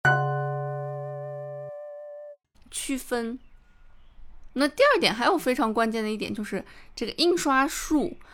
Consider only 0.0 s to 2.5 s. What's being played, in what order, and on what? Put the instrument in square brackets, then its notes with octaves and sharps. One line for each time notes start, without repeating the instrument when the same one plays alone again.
[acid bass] C#3 [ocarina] D5 [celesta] F#5 C6 [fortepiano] F#6